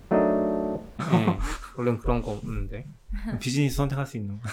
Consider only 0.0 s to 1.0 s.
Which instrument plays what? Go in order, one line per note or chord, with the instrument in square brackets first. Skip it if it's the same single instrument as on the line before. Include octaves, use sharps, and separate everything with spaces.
[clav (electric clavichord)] F#3 A3 D4 D#4 A#4 D#5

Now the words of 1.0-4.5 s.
네. 원래는 그런 거 없는데. 비즈니스 선택할 수 있는 거.